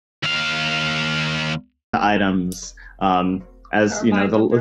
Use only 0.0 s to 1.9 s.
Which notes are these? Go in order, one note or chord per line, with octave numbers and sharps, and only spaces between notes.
D#2 F5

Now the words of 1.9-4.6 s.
items. Um, as you know mine the number.